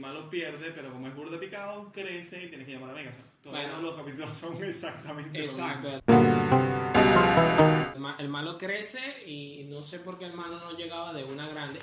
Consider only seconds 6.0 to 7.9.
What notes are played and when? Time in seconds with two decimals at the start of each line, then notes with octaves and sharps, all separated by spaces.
6.08 G2 A#2 D3 F#3 A#3 B3
6.52 C3 C4
6.94 C#2 B2 G3
7.16 F3 F4
7.37 E3 E4
7.58 D#3 D#4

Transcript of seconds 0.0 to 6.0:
malo pierde, pero como es burda picado, crece y tienes que llamar a Vegas. Todos Bueno. los capítulos son exactamente lo Exacto, mismo.